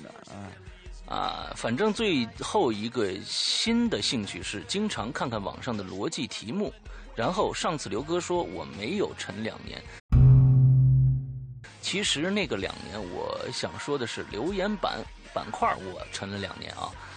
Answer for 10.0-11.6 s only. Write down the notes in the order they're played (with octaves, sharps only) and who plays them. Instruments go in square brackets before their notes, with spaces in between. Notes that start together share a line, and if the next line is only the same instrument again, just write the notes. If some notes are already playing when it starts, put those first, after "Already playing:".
[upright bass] A#1 C3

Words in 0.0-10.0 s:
啊。啊，反正最后一个新的兴趣是经常看看网上的逻辑题目。然后上次刘哥说我没有沉两年，